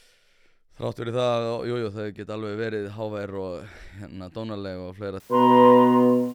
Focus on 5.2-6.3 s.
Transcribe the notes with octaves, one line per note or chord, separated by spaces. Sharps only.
B2 B4 A#5 C6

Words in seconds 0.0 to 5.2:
þrátt fyrir það, jújú, jú, þau geta alveg verið hávær og hérna, dónaleg og fleira